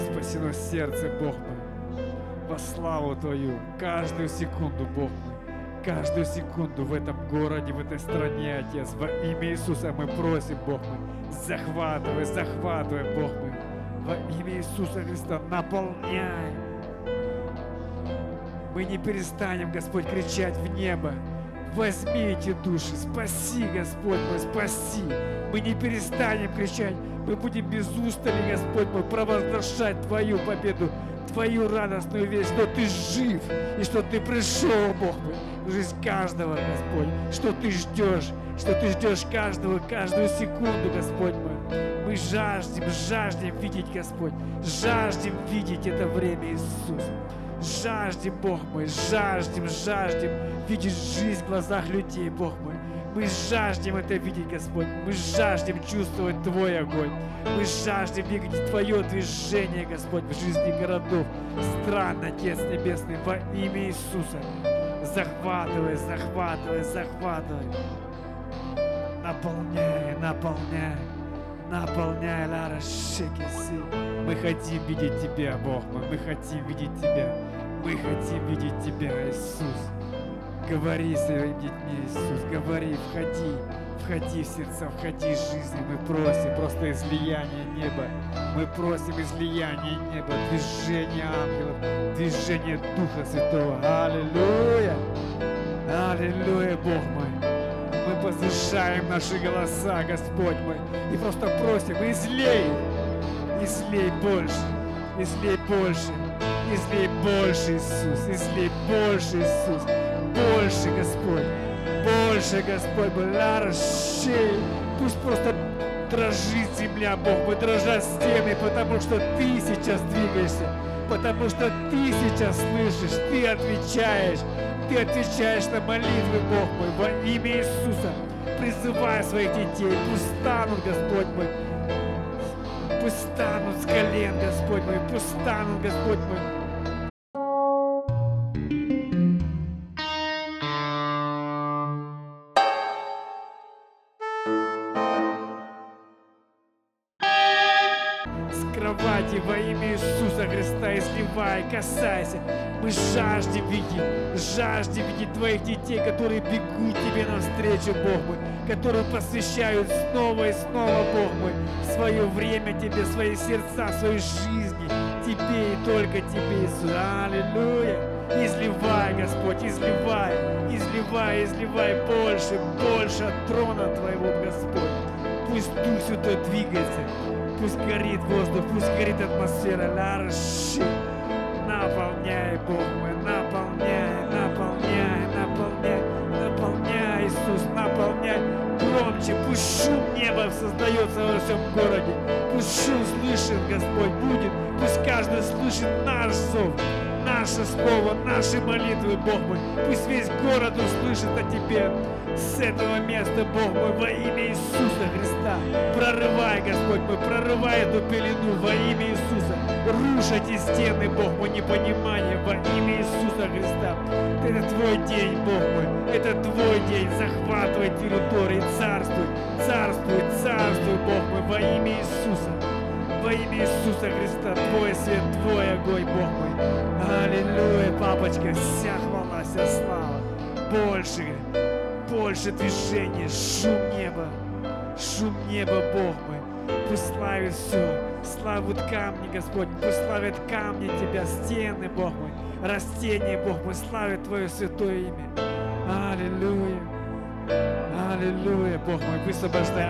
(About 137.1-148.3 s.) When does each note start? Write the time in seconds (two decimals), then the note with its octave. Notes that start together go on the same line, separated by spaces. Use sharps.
137.35 C#4
138.08 A#2
138.55 D2
138.71 D4
138.90 C4
139.12 F3
139.40 D#2
139.99 D#4
140.62 D3
142.56 G#4 A4 C#5 G5
144.21 A4
144.46 A2
144.95 A3 A#3 C4 D#5
145.14 A2 D#4
147.23 G4 D#5 G#6